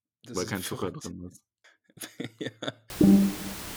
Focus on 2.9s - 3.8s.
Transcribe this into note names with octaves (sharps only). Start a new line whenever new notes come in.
G3 D4